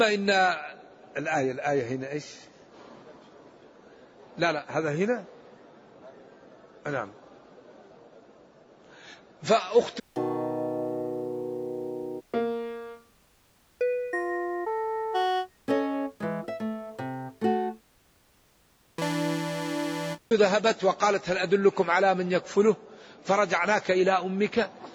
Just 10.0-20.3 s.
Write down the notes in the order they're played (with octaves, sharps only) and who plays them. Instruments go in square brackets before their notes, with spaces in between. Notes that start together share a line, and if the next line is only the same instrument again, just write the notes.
[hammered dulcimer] B2 D#3 A5
[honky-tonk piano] A#3
[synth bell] B4
[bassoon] F4 [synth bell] A#6
[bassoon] A4
[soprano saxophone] F#4
[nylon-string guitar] C#4 A4 C#5 D#5
E3 G#3
E5
A3
C3
A3 F#4
[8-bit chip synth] E3 D4